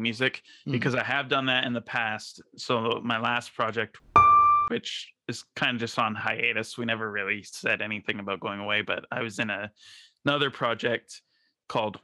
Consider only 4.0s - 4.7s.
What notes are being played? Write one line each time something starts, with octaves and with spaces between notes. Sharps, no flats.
D6